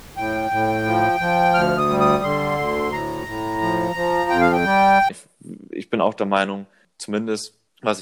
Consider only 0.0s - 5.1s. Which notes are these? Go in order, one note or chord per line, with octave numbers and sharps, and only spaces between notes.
A2 G5
A2
F3
F3
D2 F6
D#6
G3
D#6
D3 C6
D2
A2 A#5
A2
F3
F3
F2 G5
F5
G5
G3